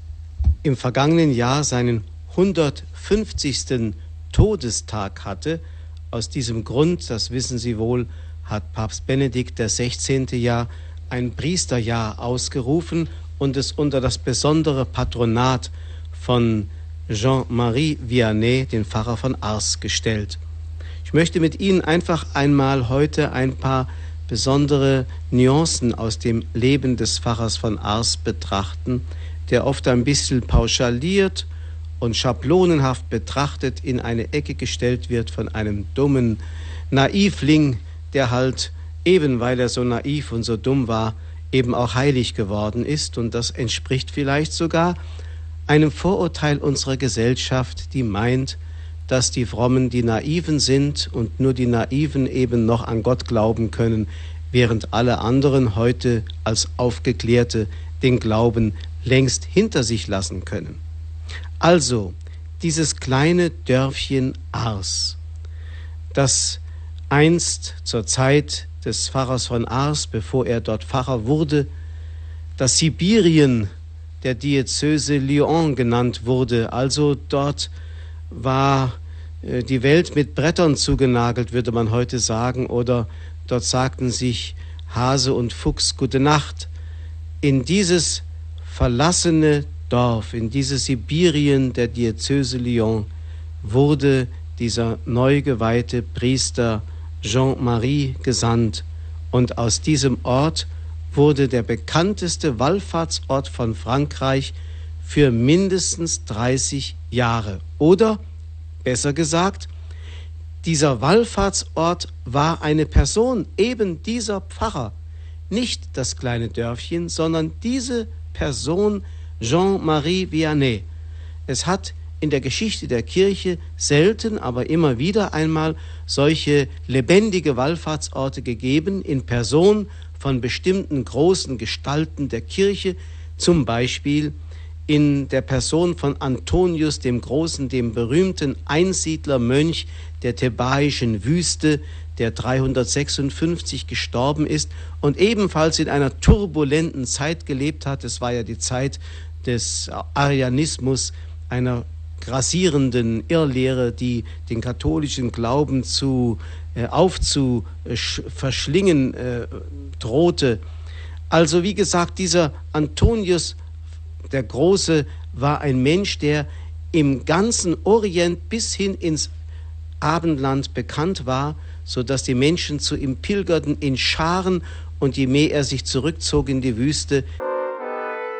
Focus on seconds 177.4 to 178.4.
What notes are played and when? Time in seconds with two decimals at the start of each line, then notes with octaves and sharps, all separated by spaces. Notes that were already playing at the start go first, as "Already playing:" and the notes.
Already playing: B3 D4 F#4 A#4 C5
177.79 B3 D#4 G4 A4 B4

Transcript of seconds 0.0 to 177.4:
im vergangenen Jahr seinen 150. Todestag hatte. Aus diesem Grund, das wissen Sie wohl, hat Papst Benedikt XVI. Jahr ein Priesterjahr ausgerufen und es unter das besondere Patronat von Jean-Marie Vianney, den Pfarrer von Ars, gestellt. Ich möchte mit Ihnen einfach einmal heute ein paar besondere Nuancen aus dem Leben des Pfarrers von Ars betrachten, der oft ein bisschen pauschaliert und schablonenhaft betrachtet in eine Ecke gestellt wird von einem dummen Naivling, der halt eben weil er so naiv und so dumm war, eben auch heilig geworden ist und das entspricht vielleicht sogar einem Vorurteil unserer Gesellschaft, die meint, dass die Frommen die Naiven sind und nur die Naiven eben noch an Gott glauben können, während alle anderen heute als Aufgeklärte den Glauben längst hinter sich lassen können. Also, dieses kleine Dörfchen Ars, das einst zur Zeit des Pfarrers von Ars, bevor er dort Pfarrer wurde, das Sibirien der Diözese Lyon genannt wurde. Also dort war äh, die Welt mit Brettern zugenagelt, würde man heute sagen, oder dort sagten sich Hase und Fuchs gute Nacht. In dieses verlassene Dorf, in dieses Sibirien der Diözese Lyon, wurde dieser neu geweihte Priester Jean-Marie gesandt. Und aus diesem Ort wurde der bekannteste Wallfahrtsort von Frankreich für mindestens 30 Jahre. Oder, besser gesagt, dieser Wallfahrtsort war eine Person, eben dieser Pfarrer, nicht das kleine Dörfchen, sondern diese Person Jean-Marie Vianney. Es hat in der Geschichte der Kirche selten, aber immer wieder einmal solche lebendige Wallfahrtsorte gegeben in Person von bestimmten großen Gestalten der Kirche, zum Beispiel in der Person von Antonius dem Großen, dem berühmten Einsiedlermönch der thebaischen Wüste, der 356 gestorben ist und ebenfalls in einer turbulenten Zeit gelebt hat. Es war ja die Zeit des Arianismus, einer grassierenden Irrlehre, die den katholischen Glauben zu äh, aufzuverschlingen äh, drohte. Also wie gesagt, dieser Antonius der Große war ein Mensch, der im ganzen Orient bis hin ins Abendland bekannt war, so dass die Menschen zu ihm pilgerten in Scharen und je mehr er sich zurückzog in die Wüste,